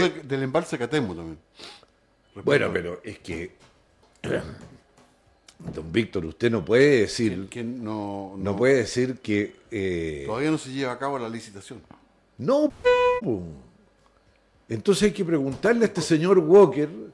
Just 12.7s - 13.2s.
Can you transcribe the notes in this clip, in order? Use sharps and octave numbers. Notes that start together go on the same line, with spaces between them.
B4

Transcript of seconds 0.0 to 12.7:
este del embalse Catemo también. Bueno, pero es que, don Víctor, usted no puede decir, no, no, puede decir que... Eh, todavía no se lleva a cabo la licitación. No,